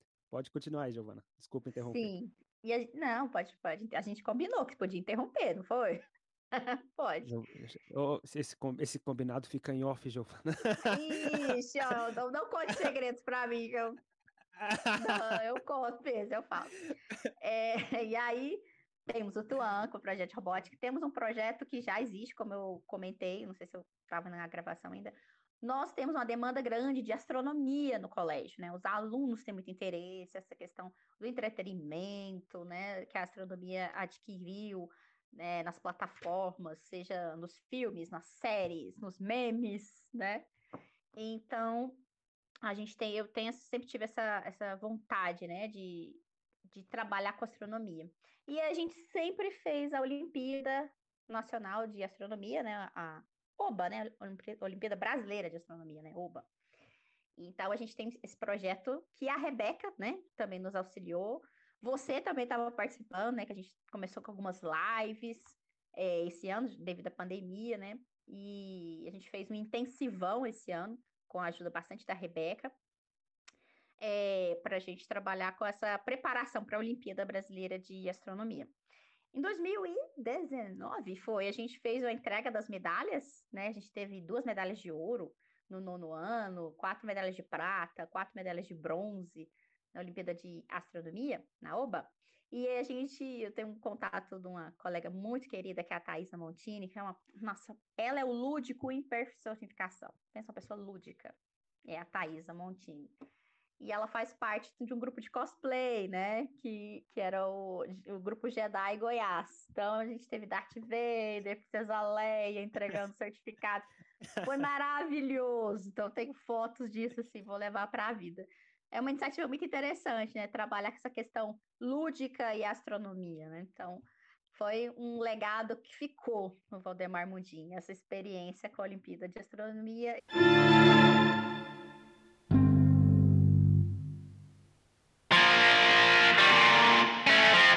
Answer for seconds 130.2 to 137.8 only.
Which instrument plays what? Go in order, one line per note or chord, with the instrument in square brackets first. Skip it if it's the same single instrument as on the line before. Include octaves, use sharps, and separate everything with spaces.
[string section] A2 D3 E4 F4 A5 A6
[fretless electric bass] G1 C4
[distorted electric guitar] F3 A#3
D#3 G3
A#2 D3
A3 C#4
F3 C4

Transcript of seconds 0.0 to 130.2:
Pode continuar aí, Giovana. Desculpa interromper. Sim. E a, não, pode, pode. A gente combinou que podia interromper, não foi? pode. Esse, esse combinado fica em off, Giovana. Ixi, ó, não, não conte segredos para mim, eu, não, eu conto mesmo, eu falo. É, e aí, temos o Tuan, com o projeto de robótica. Temos um projeto que já existe, como eu comentei, não sei se eu estava na gravação ainda, nós temos uma demanda grande de astronomia no colégio, né? Os alunos têm muito interesse, essa questão do entretenimento, né? Que a astronomia adquiriu né? nas plataformas, seja nos filmes, nas séries, nos memes, né? Então, a gente tem, eu tenho, sempre tive essa, essa vontade, né, de, de trabalhar com astronomia. E a gente sempre fez a Olimpíada Nacional de Astronomia, né, a OBA, né, Olimpíada Brasileira de Astronomia, né, OBA. Então a gente tem esse projeto que a Rebeca, né, também nos auxiliou. Você também estava participando, né, que a gente começou com algumas lives é, esse ano, devido à pandemia, né, e a gente fez um intensivão esse ano, com a ajuda bastante da Rebeca, é, para a gente trabalhar com essa preparação para a Olimpíada Brasileira de Astronomia. Em 2019 foi, a gente fez a entrega das medalhas, né? A gente teve duas medalhas de ouro no nono ano, quatro medalhas de prata, quatro medalhas de bronze na Olimpíada de Astronomia, na OBA. E a gente, eu tenho um contato de uma colega muito querida, que é a Thaisa Montini, que é uma, nossa, ela é o lúdico em personificação. Pensa uma pessoa lúdica. É a Thaisa Montini. E ela faz parte de um grupo de cosplay, né? Que, que era o, o grupo Jedi Goiás. Então a gente teve Darth Vader, Princesa Leia entregando certificado. Foi maravilhoso. Então tenho fotos disso, assim, vou levar para a vida é uma iniciativa muito interessante, né? Trabalhar com essa questão lúdica e astronomia, né? Então, foi um legado que ficou no Valdemar Mundim, essa experiência com a Olimpíada de Astronomia